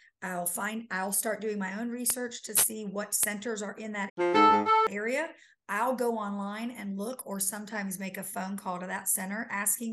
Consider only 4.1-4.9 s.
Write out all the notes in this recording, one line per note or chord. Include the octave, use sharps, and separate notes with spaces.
F3
G#2 A4
G#2
A4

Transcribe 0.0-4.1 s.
I'll find I'll start doing my own research to see what centers are in that